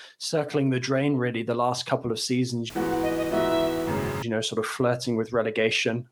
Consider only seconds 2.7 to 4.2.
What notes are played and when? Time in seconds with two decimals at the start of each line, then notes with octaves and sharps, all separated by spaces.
2.75 G#2 E3 B3 F#4 F#5
2.89 F#5
3.03 D#5
3.17 D#5
3.31 G#2 E3 B3 F#4 E5
3.87 G#1 F#2 C#3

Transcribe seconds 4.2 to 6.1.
You know, sort of flirting with relegation.